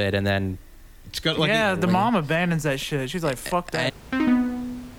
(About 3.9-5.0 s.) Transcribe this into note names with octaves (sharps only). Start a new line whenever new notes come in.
C4
D#4
B3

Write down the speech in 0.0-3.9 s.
it, and then It's got like yeah, the like- mom abandons that shit. She's like, "Fuck that."